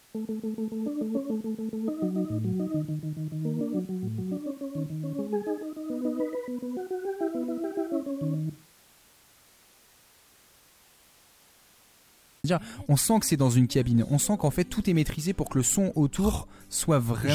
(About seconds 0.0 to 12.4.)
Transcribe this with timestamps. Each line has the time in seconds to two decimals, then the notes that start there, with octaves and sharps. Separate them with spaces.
0.15 A3
0.29 A3
0.43 A3
0.58 A3
0.72 A3
0.86 D4
1.01 A3
1.15 C#4
1.30 A3
1.44 A3
1.58 A3
1.73 A3
1.88 D#4
2.02 F#3
2.16 D#4
2.30 A2
2.44 F#3
2.59 D#4
2.74 D#3
2.88 D#3
3.03 D#3
3.17 D#3
3.32 D#3
3.45 A#3
3.61 D4
3.74 F#3
3.89 F#3
4.03 A2
4.18 F#3
4.32 D4
4.46 C#4
4.61 C#4
4.75 D#3
4.90 D#3
5.04 C#4
5.19 G#3
5.33 G#4
5.47 D#4
5.61 D#4
5.76 D#4
5.90 B3
6.05 D#4
6.20 B4
6.33 B4
6.48 B3
6.62 B3
6.77 F#4
6.91 F#4
7.05 G4
7.21 E4
7.34 B3
7.48 E4
7.64 G4
7.77 E4
7.92 C#4
8.06 C#4
8.21 D#3